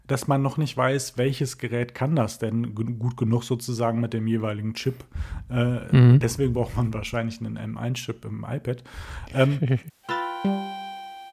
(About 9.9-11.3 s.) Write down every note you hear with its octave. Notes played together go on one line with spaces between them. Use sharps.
F4 B4 G5 E6 A6
G3